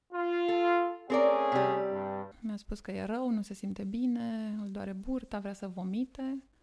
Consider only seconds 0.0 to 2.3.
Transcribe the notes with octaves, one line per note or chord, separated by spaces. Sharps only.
F4
A4
A3 C4 C#4 G#4 A#4 D5
C3 G3
G2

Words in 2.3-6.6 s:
Mi-a spus că e rău, nu se simte bine, îl doare burta, vrea să vomite.